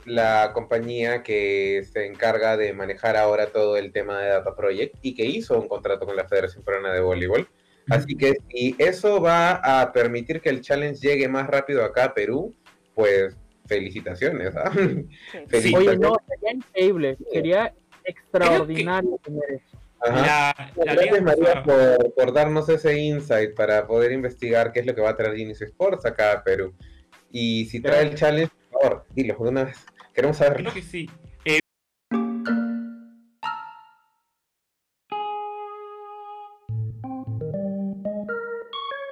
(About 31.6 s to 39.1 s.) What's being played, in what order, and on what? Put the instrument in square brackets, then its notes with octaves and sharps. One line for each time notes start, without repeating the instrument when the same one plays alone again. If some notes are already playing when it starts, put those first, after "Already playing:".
[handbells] A#3 C#4 G4 D6
A#3 A#4 D5 F6 F#6
A5 A#5 E6 F6
[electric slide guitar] G#4
[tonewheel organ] A2
C4
A2
D#3
G3
G#3
A#4
C#6
C#5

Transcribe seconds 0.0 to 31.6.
la compañía que se encarga de manejar ahora todo el tema de Data Project y que hizo un contrato con la Federación Peruana de Voleibol. Así que si eso va a permitir que el challenge llegue más rápido acá a Perú, pues felicitaciones. ¿ah? felicitaciones. Oye, no, sería increíble, sería extraordinario tener eso. Gracias María por, por, darnos ese insight para poder investigar qué es lo que va a traer Inicio Sports acá a Perú. Y si trae el challenge, favor, dilo de una vez. Queremos saberlo. Creo que sí. He